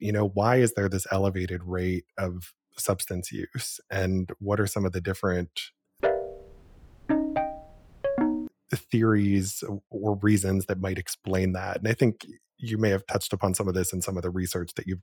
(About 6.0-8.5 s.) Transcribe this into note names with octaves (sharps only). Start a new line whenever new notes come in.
G4 A#4 B4 D5 E5 F5
C#4 D#4 D#5
D#5 G5
C#5
B3 D#4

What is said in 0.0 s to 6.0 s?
You know, why is there this elevated rate of substance use? And what are some of the different